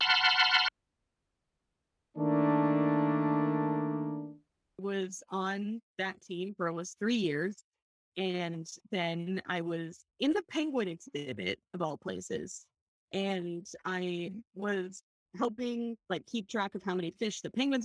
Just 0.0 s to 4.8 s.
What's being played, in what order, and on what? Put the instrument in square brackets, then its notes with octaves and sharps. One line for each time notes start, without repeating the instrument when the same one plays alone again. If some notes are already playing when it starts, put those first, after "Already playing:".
[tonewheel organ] F#5 A5 B5 C6 F6
[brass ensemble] D#3 A3 A#3 D4